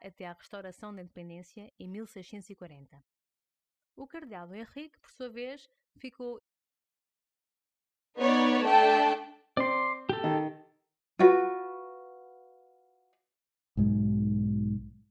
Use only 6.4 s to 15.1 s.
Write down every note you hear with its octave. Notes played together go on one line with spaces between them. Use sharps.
B3 D#4 B4 C#5 D5
A3 D4 D5 G5 A5
C4 D5 C6
G4 A4
D#3
F4 F#4 B4
B1 G#2 G#3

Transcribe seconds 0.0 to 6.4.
até à restauração da independência em 1640. O cardeal Henrique, por sua vez, ficou